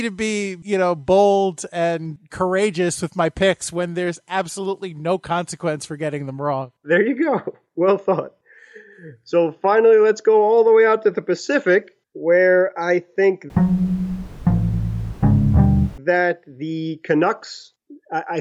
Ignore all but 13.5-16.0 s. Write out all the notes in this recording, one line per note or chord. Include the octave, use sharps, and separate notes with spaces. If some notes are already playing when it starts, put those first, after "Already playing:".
F3 F#3
A1 F3
G1 G#2 C#3
D#2 B2 D3 G3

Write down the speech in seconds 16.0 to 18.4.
that the Canucks. I